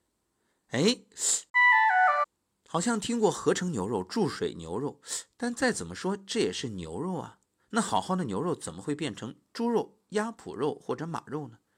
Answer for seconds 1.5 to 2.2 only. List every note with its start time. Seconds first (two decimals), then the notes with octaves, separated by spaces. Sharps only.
1.55 B5
1.73 A5
1.90 F#5
2.08 D5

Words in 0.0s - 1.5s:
哎，